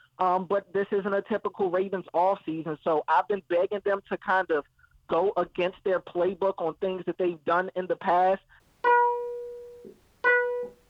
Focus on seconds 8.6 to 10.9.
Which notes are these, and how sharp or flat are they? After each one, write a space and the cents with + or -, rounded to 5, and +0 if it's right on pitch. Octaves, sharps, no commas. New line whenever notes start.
B4 -40
B4 -15